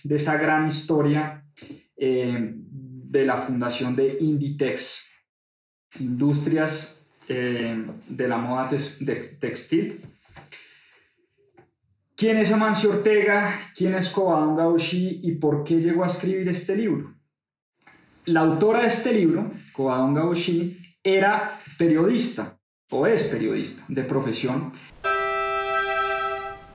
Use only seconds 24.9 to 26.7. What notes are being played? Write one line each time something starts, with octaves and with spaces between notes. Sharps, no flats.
G4 E5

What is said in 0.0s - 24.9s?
de esa gran historia em, de la fundación de Inditex, Industrias eh, de la moda textil. ¿Quién es Amancio Ortega? ¿Quién es Covadonga Oshii? ¿Y por qué llegó a escribir este libro? La autora de este libro, Covadonga Oshii, era periodista, o es periodista de profesión,